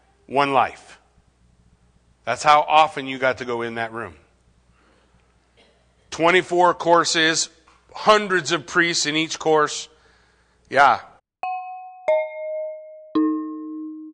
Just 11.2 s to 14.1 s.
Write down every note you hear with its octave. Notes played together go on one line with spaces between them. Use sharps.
F#5
D#5
D#4